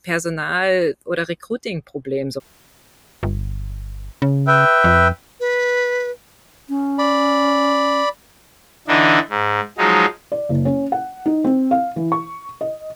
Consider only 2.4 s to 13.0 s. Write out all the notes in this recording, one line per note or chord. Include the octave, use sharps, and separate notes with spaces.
G1
C#3
B4 E5 G5
F2
B4
C#4
D5 B5
D3 E3 D4 D#4
G#2
F3 F#3 G#3 D#4
D5
F#1
C#4
F#5
D#4
C4
F5
E3
C#6
D#5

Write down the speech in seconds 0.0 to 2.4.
Personal- oder Recruiting-Problem so